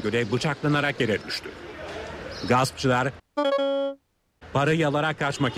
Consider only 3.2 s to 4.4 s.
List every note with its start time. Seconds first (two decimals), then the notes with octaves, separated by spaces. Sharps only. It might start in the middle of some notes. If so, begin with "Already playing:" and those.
3.37 D4
3.44 C#4
3.51 C#5
3.58 C#4